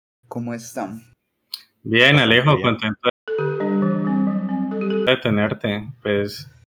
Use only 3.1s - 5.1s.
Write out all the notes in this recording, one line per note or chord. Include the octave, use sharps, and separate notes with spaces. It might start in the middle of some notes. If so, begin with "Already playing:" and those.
A4
D3 G4
G3 D4
E3
G3 C4
F#3
C4
G3 A4
G4
A4